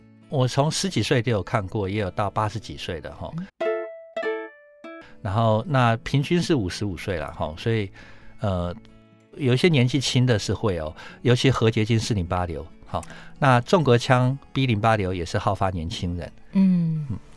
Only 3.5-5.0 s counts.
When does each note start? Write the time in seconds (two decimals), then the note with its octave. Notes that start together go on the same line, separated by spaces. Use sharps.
3.60 F4 A4 E5
4.16 E5
4.23 E4 A4 D5
4.84 E4